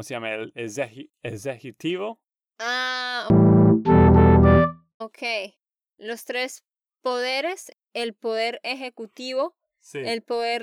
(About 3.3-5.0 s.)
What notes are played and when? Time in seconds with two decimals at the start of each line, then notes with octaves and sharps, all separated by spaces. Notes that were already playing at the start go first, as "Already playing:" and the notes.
Already playing: A2 E3 G3
3.87 E2 B2 G3 A4
4.15 A4
4.43 D5